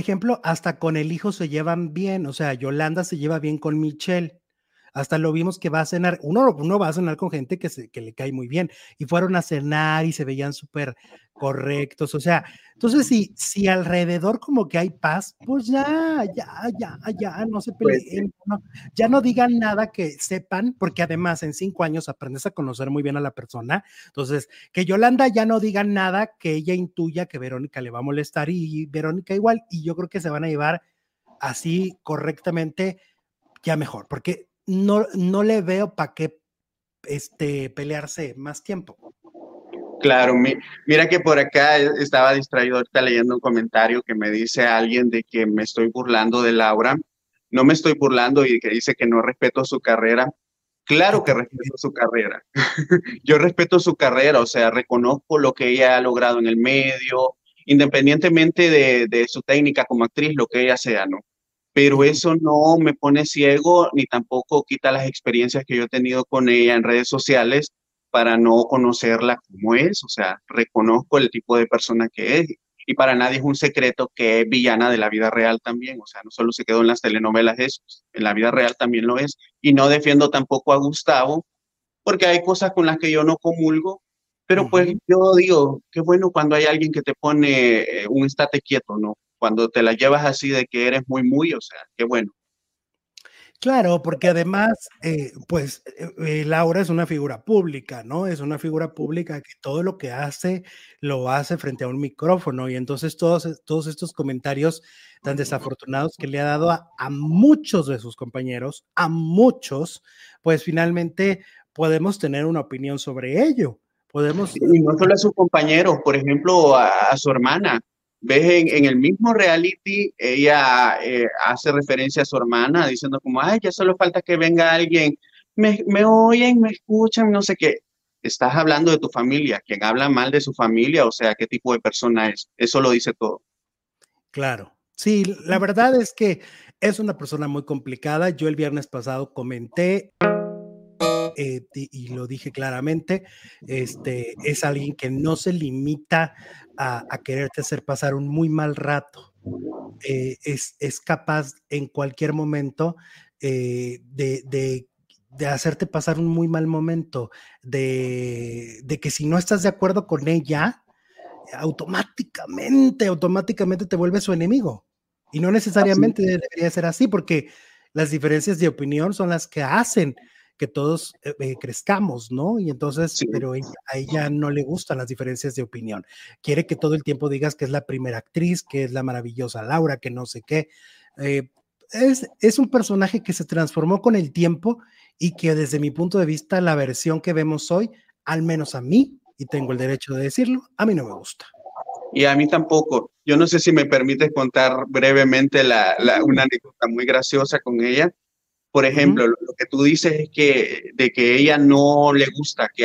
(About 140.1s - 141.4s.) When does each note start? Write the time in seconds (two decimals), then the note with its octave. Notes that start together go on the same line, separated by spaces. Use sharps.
140.21 F3 G#3
141.01 E3 D5 D#5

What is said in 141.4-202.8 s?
eh, y lo dije claramente, este, es alguien que no se limita a, a, quererte hacer pasar un muy mal rato. Eh, es, es, capaz en cualquier momento eh, de, de, de, hacerte pasar un muy mal momento, de, de, que si no estás de acuerdo con ella, automáticamente, automáticamente te vuelve su enemigo. Y no necesariamente debería ser así, porque las diferencias de opinión son las que hacen que todos eh, eh, crezcamos, ¿no? Y entonces, pero a ella no le gustan las diferencias de opinión. Quiere que todo el tiempo digas que es la primera actriz, que es la maravillosa Laura, que no sé qué. Eh, es, es un personaje que se transformó con el tiempo y que desde mi punto de vista, la versión que vemos hoy, al menos a mí, y tengo el derecho de decirlo, a mí no me gusta. Y a mí tampoco. Yo no sé si me permites contar brevemente la, una anécdota muy graciosa con ella. Por ejemplo, lo, que tú dices es que de que ella no le gusta que